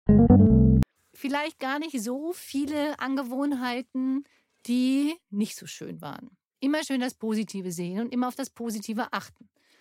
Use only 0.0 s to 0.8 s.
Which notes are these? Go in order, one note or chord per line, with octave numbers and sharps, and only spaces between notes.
G1 G#3
A#3
G2 B3
A3
C2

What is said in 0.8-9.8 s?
Vielleicht gar nicht so viele Angewohnheiten, die nicht so schön waren. Immer schön das Positive sehen und immer auf das Positive achten.